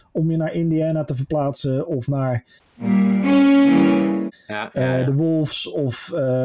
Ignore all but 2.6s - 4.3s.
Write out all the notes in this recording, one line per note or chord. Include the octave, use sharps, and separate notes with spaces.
A#2 G3 A#3
C#4
C#3 E3 G3 A#3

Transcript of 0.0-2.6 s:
om je naar Indiana te verplaatsen of naar